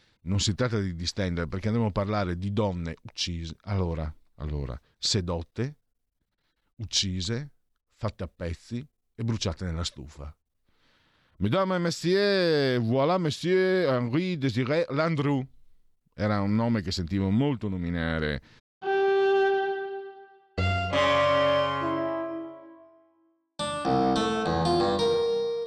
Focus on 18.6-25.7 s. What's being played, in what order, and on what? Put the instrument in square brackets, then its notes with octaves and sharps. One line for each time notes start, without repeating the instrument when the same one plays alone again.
[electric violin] G4
[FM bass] F#2 [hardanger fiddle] F5
[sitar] C#3 [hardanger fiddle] C#4 C6 [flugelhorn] D5
[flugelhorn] E4
[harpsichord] D4
C2
A3
E2
F4
G2
A#4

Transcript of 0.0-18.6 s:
non si tratta di distendere perché andremo a parlare di donne uccise, allora, allora, sedotte, uccise, fatte a pezzi e bruciate nella stufa. Mesdames et messieurs, voilà monsieur Henri Désiré Landru. Era un nome che sentivo molto nominare